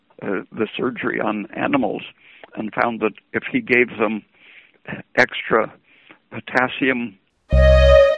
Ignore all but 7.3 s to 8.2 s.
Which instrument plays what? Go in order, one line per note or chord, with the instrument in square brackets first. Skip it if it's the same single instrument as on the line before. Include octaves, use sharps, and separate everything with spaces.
[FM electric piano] C2 [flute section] C#5 [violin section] D#5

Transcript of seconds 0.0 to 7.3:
uh, the surgery on animals and found that if he gave them extra potassium